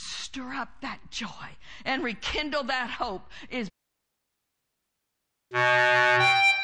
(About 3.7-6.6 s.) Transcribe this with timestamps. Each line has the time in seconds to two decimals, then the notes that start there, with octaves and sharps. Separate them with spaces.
5.53 B2
6.19 G5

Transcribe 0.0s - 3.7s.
stir up that joy and rekindle that hope is